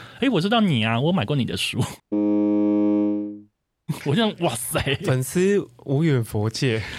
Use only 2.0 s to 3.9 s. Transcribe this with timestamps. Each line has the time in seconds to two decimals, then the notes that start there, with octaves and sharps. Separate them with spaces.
2.12 G#2